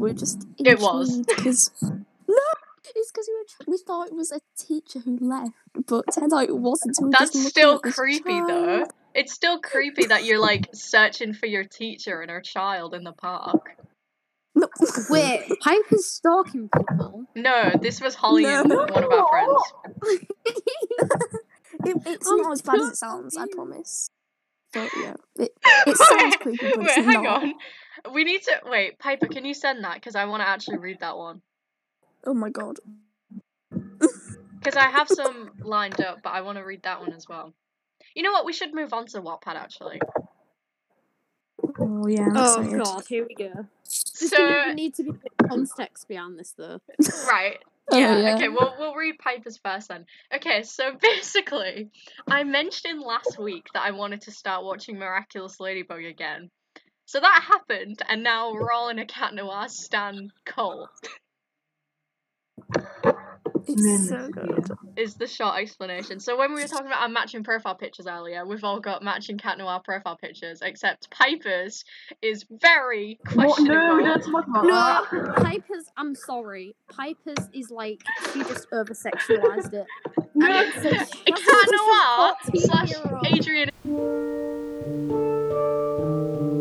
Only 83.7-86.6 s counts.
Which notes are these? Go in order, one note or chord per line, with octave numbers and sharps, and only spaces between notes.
D4
A#4
D3
A4
D5
D#3
D3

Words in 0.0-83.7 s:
We were just It was. because no, it's because we were tr- we thought it was a teacher who left, but turns out it wasn't. So we that's still creepy though it's still creepy that you're like searching for your teacher and her child in the park No. Wait, Piper's stalking people. no this was holly No. and one of our friends It, it's I'm not as bad as it sounds. I promise. But yeah, it, it sounds creepy, but wait it's hang not. on we need to wait piper can you send that because i want to actually read that one Oh my god. Because I have some lined up, but I want to read that one as well. You know what? We should move on to Wattpad actually. Oh yeah. I'm Oh excited. god, here we go. So gonna need to be a bit of context behind this though. right, Oh, yeah, yeah. okay. We'll we'll read Piper's first then. Okay, so basically, I mentioned last week that I wanted to start watching Miraculous Ladybug again. So that happened, and now we're all in a Cat Noir stan cult. It's so good. Is the short explanation. So when we were talking about our matching profile pictures earlier, we've all got matching Cat Noir profile pictures, except Piper's is very What? No, don't talk about No, that. Piper's. I'm sorry. Piper's is like she just over sexualized it. No, And it's a- A Cat Noir slash Adrian